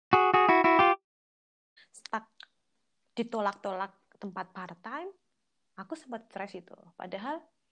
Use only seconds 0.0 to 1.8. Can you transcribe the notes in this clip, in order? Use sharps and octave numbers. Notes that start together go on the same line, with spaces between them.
F#4 G#4
F#4 G#4
E4 F#4
E4 F#4
F4 G4